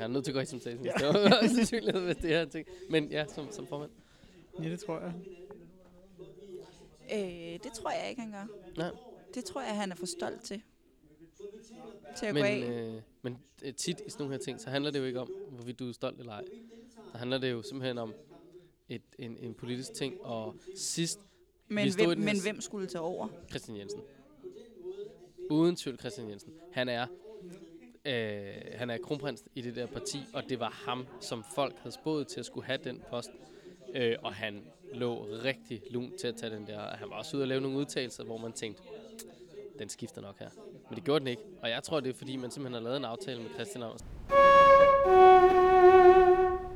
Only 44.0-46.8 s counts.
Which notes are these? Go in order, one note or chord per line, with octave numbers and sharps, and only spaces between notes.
C#5
F#4
F#4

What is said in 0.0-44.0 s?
Han er nødt til at gå af som statsminister. Ja. Det var sandsynlighed, hvis det her ting. Men ja, som, som formand. ja, det tror jeg. Øh, det tror jeg ikke, han gør. Nej. Det tror jeg, han er for stolt til. Til at gå Men, af. øh, men øh, tit i sådan nogle her ting, så handler det jo ikke om, hvorvidt du er stolt eller ej. Så handler det jo simpelthen om et, en, en politisk ting. Og sidst, Men, hvem, men hvem skulle tage over? Christian Jensen. Uden tvivl Christian Jensen. Han er, øh, han er kronprins i det der parti, og det var ham, som folk havde spået til at skulle have den post. Øh, og han lå rigtig lun til at tage den der. Han var også ude og lave nogle udtalelser, hvor man tænkte, den skifter nok her. Men det gjorde den ikke. Og jeg tror, det er fordi, man simpelthen har lavet en aftale med Christian og